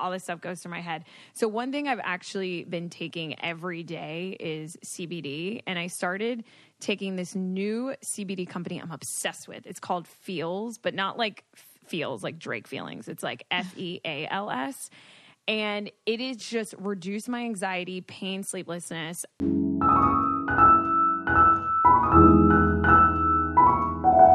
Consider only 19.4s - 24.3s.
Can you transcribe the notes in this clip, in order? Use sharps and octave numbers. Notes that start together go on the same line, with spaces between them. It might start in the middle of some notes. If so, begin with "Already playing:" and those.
Already playing: F#2 E3 G#3
E6
D#6
C#6
D#6
F#6
E6
F#6
E6
B5
C#6
D#6
E2 D#3 G#3 E6
F#6
F#6
E6
B5
C#6
F#5
E5
F#5